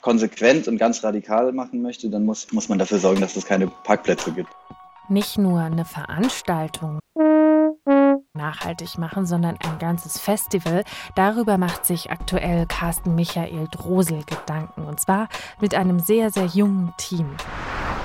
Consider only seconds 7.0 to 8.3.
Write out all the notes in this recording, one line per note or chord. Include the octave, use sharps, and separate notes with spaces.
D#4
C#4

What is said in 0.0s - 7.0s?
konsequent und ganz radikal machen möchte, dann muss, muss man dafür sorgen, dass es keine Parkplätze gibt. Nicht nur eine Veranstaltung